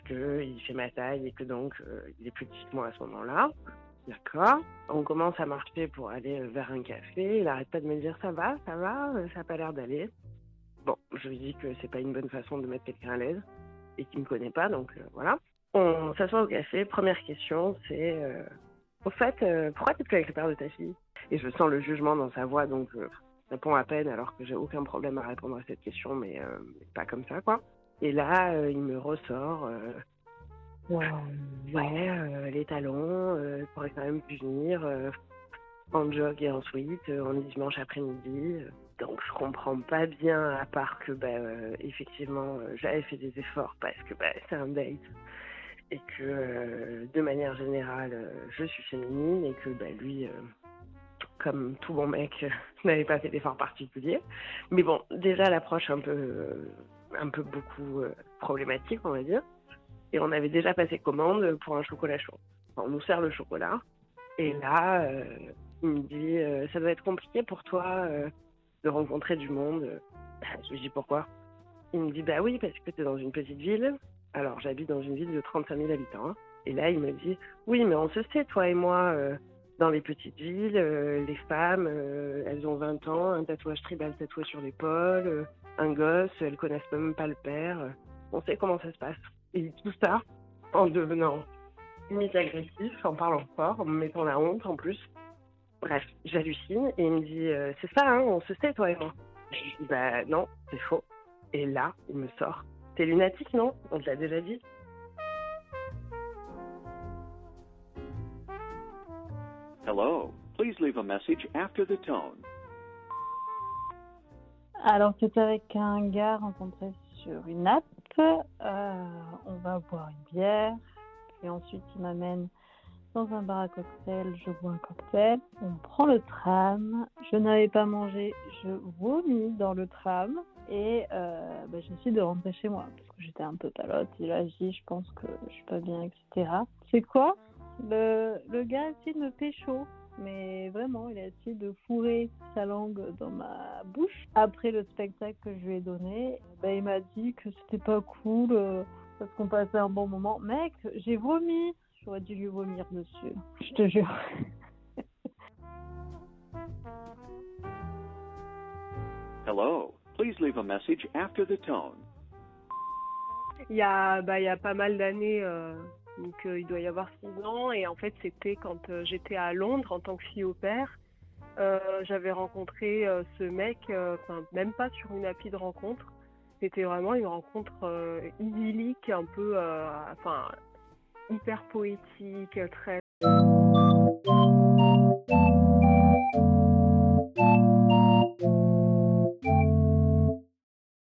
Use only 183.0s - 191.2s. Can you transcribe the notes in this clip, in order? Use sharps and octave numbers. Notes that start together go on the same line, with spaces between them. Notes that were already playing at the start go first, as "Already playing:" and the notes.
A2 E3 G3 A#3 E6
D6
C3 G3 A#3 C6
A#5
E2 E3 G3 A#3 A5
G5
F2 D3 G3 A#3
A#2 G3 A#3 A5
A#5
A#2 F3 A3
F2 D3 A3 G5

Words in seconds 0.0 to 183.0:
qu'il fait ma taille et que donc il est plus petit que moi à ce moment-là. D'accord. On commence à marcher pour aller vers un café. Il arrête pas de me dire ça va, ça va, ça a pas l'air d'aller. Bon, je lui dis que c'est pas une bonne façon de mettre quelqu'un à l'aise et qu'il me connaît pas, donc euh, voilà. On s'assoit au café. Première question, c'est euh, au fait, euh, pourquoi t'es plus avec le père de ta fille? Et je sens le jugement dans sa voix, donc je réponds à peine alors que j'ai aucun problème à répondre à cette question, mais, mais pas comme ça, quoi. Et là, il me ressort. ouais, les talons, euh, pourrait quand même venir en jog et en sweat, on est dimanche après-midi. Donc je comprends pas bien, à part que bah, euh, effectivement euh, j'avais fait des efforts parce que bah, c'est un date et que euh, de manière générale je suis féminine et que bah, lui, comme tout bon mec, n'avait pas fait d'efforts particuliers. Mais bon, déjà l'approche un peu, un peu beaucoup problématique, on va dire. Et on avait déjà passé commande pour un chocolat chaud. on nous sert le chocolat et là il me dit ça doit être compliqué pour toi de rencontrer du monde. Je lui dis pourquoi? Il me dit bah oui parce que tu es dans une petite ville. Alors j'habite dans une ville de 35 000 habitants. Hein. Et là il me dit oui mais on se sait toi et moi euh, dans les petites villes euh, les femmes euh, elles ont 20 ans un tatouage tribal tatoué sur l'épaule un gosse elles connaissent même pas le père on sait comment ça se passe. Et tout ça en devenant limite agressif en parlant fort en me mettant la honte en plus. Bref, j'hallucine et il me dit c'est ça, hein, on se sait toi et moi. Je dis bah non, c'est faux. Et là, il me sort t'es lunatique non On te l'a déjà dit. Hello, please leave a message after the tone. Alors c'est avec un gars rencontré sur une app. Euh, on va boire une bière et ensuite il m'amène dans un bar à cocktail, je bois un cocktail, on prend le tram, je n'avais pas mangé, je vomis dans le tram et euh, bah, de rentrer chez moi parce que j'étais un peu palote. Il a dit, je pense que je suis pas bien, etc. C'est quoi? Le, le gars a essayé de me pécho, mais vraiment, il a essayé de fourrer sa langue dans ma bouche. Après le spectacle que je lui ai donné, bah, il m'a dit que c'était pas cool euh, parce qu'on passait un bon moment. Mec, j'ai vomi J'aurais dû lui vomir dessus. Je te jure. Hello. Please leave a message after the tone. Il y a, bah, il y a pas mal d'années, euh, donc euh, il doit y avoir six ans, et en fait c'était quand euh, j'étais à Londres en tant que fille au père. J'avais rencontré ce mec, enfin même pas sur une appli de rencontre. C'était vraiment une rencontre idyllique, un peu, enfin hyper poétique, très,